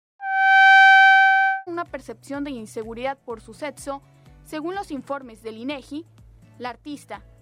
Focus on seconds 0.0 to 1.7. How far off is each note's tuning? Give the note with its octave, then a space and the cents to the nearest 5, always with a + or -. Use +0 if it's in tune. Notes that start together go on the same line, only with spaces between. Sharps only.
G5 -25